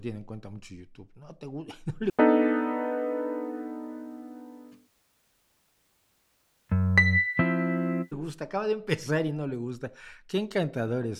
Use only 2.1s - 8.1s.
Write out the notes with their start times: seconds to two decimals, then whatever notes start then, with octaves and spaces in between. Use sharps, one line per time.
2.19 B3 D4 D#4 A4 B4
6.72 F#2
6.98 B6
7.39 F3 C4 E4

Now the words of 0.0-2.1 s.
tiene en cuenta mucho YouTube. No, te, no le